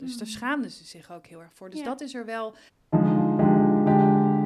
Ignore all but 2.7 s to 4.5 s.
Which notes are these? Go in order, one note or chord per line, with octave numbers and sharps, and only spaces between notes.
D3 F3 G#3 D#4
F4
D3 F3 G#3 G4
D3 G#3 G4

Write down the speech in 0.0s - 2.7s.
Dus daar hmm. schaamden ze zich ook heel erg voor. Dus dat is er wel,